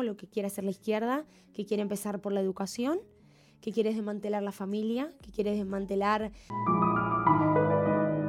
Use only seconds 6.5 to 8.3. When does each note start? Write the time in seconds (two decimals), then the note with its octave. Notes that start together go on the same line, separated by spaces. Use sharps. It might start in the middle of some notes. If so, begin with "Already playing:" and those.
Already playing: A#2 G#3 B5
6.66 A#1 A#2 G#3 D6
6.82 D#6
6.96 F6
7.11 D6
7.25 G#1 G#2 D#3 G#3 B5
7.41 D#5
7.56 B4
7.70 D5
7.85 G#1 G#2 D#3 G#3 D#5